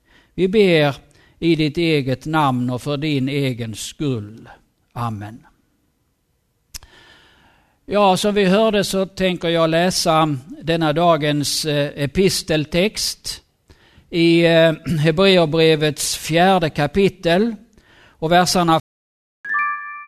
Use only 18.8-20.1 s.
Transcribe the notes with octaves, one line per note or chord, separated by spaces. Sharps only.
D6 G#6 A6 D7